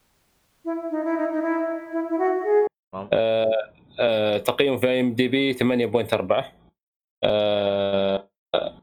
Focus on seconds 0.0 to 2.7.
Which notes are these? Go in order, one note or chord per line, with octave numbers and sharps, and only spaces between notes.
E4
D#4
E4
D#4
D#4
E4
E4
E4
F#4
G#4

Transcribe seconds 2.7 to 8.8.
آه آه تقييمه في IMDb 8.4 آه